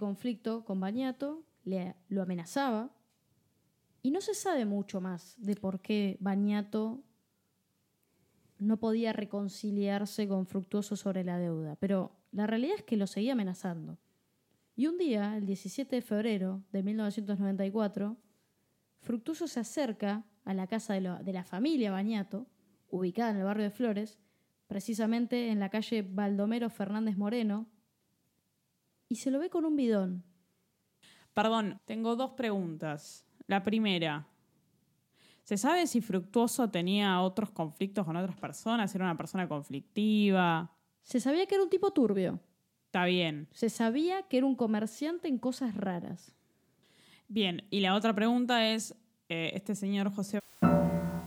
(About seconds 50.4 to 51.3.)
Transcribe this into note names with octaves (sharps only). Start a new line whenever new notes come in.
A#1 E2 E6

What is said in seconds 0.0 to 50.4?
conflicto con Bañato, le, lo amenazaba, y no se sabe mucho más de por qué Bañato no podía reconciliarse con Fructuoso sobre la deuda, pero la realidad es que lo seguía amenazando. Y un día, el 17 de febrero de 1994, Fructuoso se acerca a la casa de, la familia Bañato, ubicada en el barrio de Flores, precisamente en la calle Baldomero Fernández Moreno, y se lo ve con un bidón. Perdón, tengo dos preguntas. La primera, ¿se sabe si Fructuoso tenía otros conflictos con otras personas? ¿Era una persona conflictiva? Se sabía que era un tipo turbio, Está bien. se sabía que era un comerciante en cosas raras. Bien, y la otra pregunta es, eh, este señor José